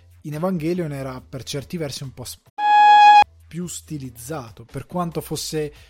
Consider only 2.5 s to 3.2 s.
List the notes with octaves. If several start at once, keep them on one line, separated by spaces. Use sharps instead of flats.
G#5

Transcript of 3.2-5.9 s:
più stilizzato, per quanto fosse